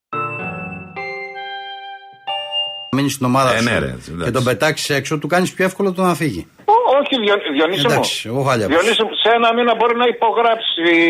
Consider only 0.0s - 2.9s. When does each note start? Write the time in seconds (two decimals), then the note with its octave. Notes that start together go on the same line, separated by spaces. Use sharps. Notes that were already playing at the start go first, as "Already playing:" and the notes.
0.13 A#2 D3 E6 E7
0.39 A1 F#2 F#3
0.96 G4 C5 A#5 C7
1.34 G5
2.27 D5 G5 A5 F7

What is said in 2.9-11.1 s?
μείνει στην ομάδα Ε, σου ναι, ρε, εντάξει. και τον πετάξεις έξω, του κάνεις πιο εύκολο το να φύγει. Ω- Όχι, Διον- Διονύση μου. Εντάξει, εγώ χάλια πω. Διονύση μου, σε ένα μήνα μπορεί να υπογράψει